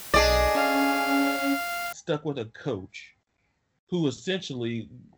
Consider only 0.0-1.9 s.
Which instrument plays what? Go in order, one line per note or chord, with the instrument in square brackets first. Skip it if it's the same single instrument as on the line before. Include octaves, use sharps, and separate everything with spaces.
[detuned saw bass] B1 [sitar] D4 G#4 D5 [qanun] D#5
[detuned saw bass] C#4 [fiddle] F5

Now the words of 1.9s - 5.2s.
stuck with a coach who essentially